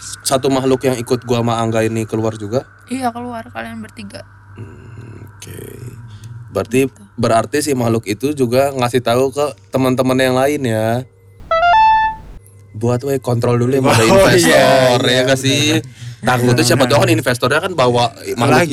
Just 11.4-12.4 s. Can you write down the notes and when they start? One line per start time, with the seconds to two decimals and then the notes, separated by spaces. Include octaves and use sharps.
11.51 E5
11.62 F5
11.73 A5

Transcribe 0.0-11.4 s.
satu makhluk yang ikut gua sama Angga ini keluar juga? Iya keluar kalian bertiga. Hmm, Oke. Berarti berarti si makhluk itu juga ngasih tahu ke teman-teman yang lain ya.